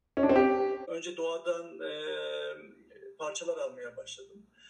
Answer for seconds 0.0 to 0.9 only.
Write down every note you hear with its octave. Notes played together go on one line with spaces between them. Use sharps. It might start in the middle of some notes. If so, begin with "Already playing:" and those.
C#4
D4
C4
G4